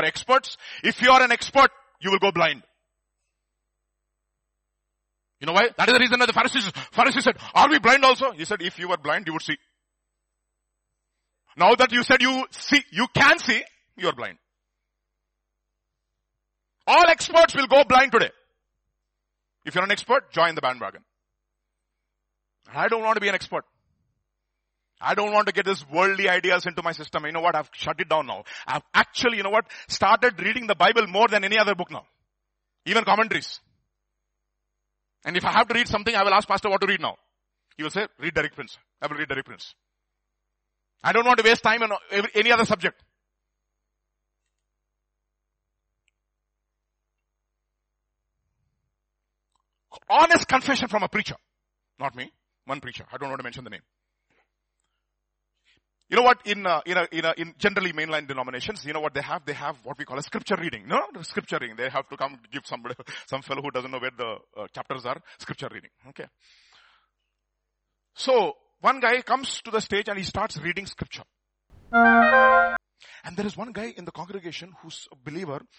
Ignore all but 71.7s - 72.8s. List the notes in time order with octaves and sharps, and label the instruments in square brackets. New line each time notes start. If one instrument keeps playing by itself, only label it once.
[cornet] A#3 [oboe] F5
[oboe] G5
F5
D#5
[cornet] C5 [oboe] G5
[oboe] F5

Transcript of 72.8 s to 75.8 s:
And there is one guy in the congregation who's a believer,